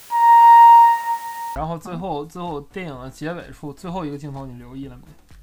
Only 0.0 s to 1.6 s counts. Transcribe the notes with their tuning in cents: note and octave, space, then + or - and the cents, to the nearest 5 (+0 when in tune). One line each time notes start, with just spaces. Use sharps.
A#5 +0